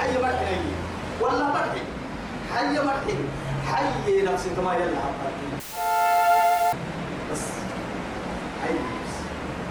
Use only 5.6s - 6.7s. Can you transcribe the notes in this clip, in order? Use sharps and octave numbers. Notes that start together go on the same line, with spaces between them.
A4 F5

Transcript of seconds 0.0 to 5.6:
حي مرحي ولا مرحي حي مرحي حي نفسي كما يلا.